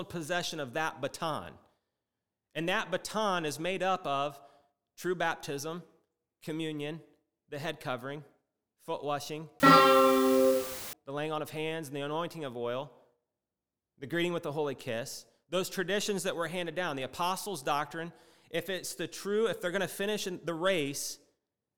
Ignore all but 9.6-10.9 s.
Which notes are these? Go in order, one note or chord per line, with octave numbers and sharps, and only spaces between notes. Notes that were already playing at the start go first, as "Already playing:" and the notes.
C4 G4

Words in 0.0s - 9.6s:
possession of that baton. And that baton is made up of true baptism, communion, the head covering, foot washing,